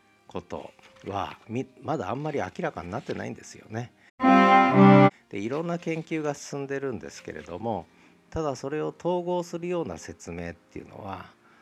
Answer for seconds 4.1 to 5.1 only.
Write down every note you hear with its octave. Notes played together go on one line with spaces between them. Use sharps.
G3 C4 F4
C3 G3 D4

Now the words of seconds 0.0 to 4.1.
ことはまだあんまり明らかになってないんですよね。